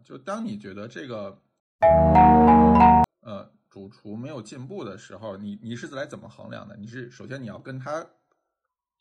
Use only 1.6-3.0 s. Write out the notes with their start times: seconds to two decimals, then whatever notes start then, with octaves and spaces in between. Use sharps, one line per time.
1.82 D#2 D#3 F#3 A#3 E5 G#5
2.15 F#5 A#5
2.47 G#5 B5
2.75 B5
2.80 F#5 A#5